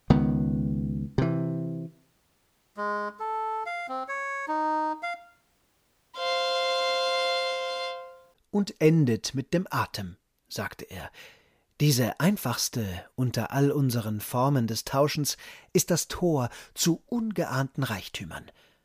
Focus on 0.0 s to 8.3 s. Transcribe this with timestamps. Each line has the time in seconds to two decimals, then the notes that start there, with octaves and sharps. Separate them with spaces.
0.10 C#2 D#3 B3
1.18 C3 E3
2.77 G#3
3.20 A4
3.66 F5
3.89 C4
4.08 C#5
4.48 D#4
5.03 F5
6.17 C5 F5